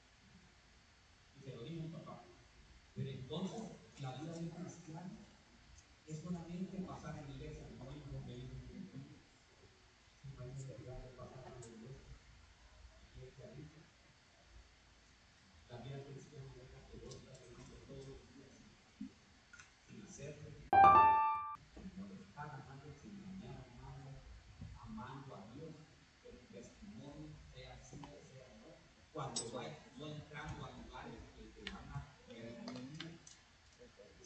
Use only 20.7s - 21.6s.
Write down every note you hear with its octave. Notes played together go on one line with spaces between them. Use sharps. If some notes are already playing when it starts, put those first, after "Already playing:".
G5
D6
A5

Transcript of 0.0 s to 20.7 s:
Y se lo dijo un papá. Pero entonces la vida del cristiano es solamente pasar en la iglesia, no hay como que ir no hay necesidad de pasar en la iglesia. Y es que la vida cristiana es la que Dios está viviendo todos los días, sin hacerlo,